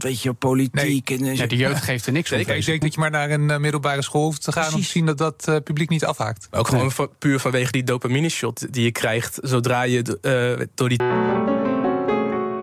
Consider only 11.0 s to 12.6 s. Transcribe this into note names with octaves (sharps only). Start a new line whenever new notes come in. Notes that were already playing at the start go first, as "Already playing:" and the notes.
Already playing: B2
F#3 A3
G3
A3
C#4
A4
C4
C#4 F#4
A3 G#4
F#4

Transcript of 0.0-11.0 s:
weet je, politiek nee. en ja, de jeugd geeft er niks om. Ik denk dat je maar naar een uh, middelbare school hoeft te gaan Precies. om te zien dat dat uh, publiek niet afhaakt. Ook gewoon nee. puur vanwege die dopamine shot die je krijgt zodra je uh, door die